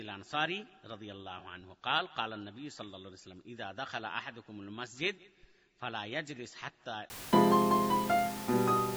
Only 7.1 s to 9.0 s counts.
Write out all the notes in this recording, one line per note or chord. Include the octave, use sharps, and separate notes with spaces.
C3 F3 G#3 B5
C6
C6
B5
F5
B2 G3
D#6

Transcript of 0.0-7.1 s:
الأنصاري رضي الله عنه قال قال النبي صلى الله عليه وسلم إذا دخل أحدكم المسجد فلا يجلس حتى